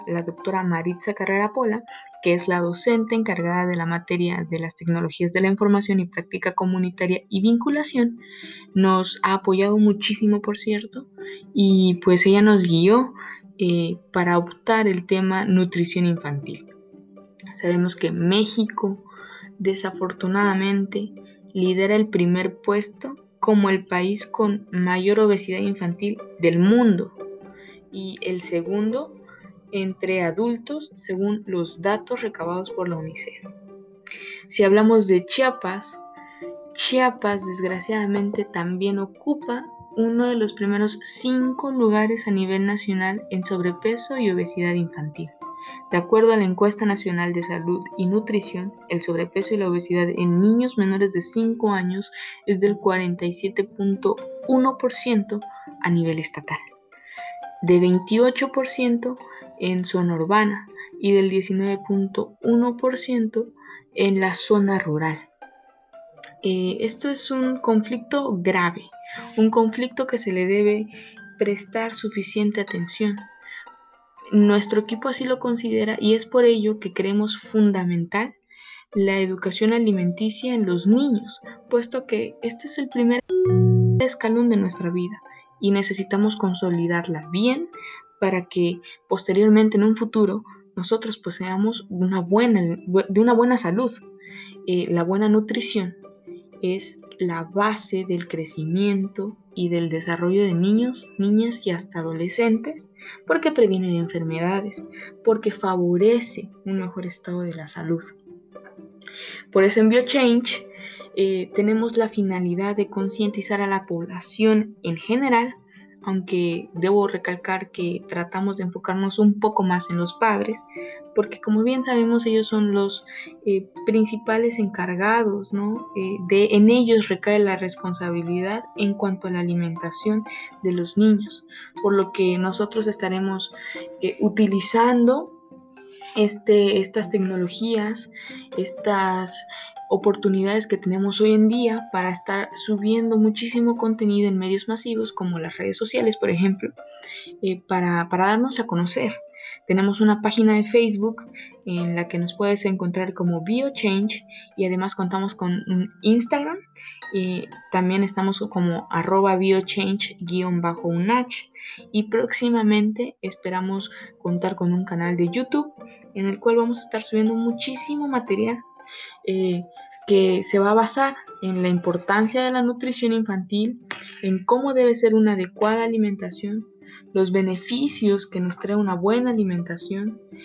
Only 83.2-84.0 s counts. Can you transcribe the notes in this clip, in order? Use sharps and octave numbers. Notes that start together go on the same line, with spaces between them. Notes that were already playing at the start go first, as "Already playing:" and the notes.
F#4
A#2 F#3